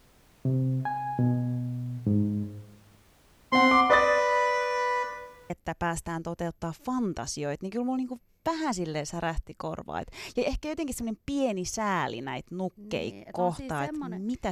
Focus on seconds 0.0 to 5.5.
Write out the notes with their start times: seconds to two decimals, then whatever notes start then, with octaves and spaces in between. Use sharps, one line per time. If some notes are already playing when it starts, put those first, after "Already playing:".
0.45 C3
0.85 G#5
1.19 B2
2.06 G#2
3.52 C4 F#5 C6
3.71 D6
3.90 B4 D5 D#6 A6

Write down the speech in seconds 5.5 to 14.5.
että päästään toteuttaa fantasioita, niin kyllä mulla niin kuin vähän silleen särähti korvaa. Et, ja ehkä jotenkin semmoinen pieni sääli näitä nukkeja Niin, kohtaan, siis että semmonen- mitä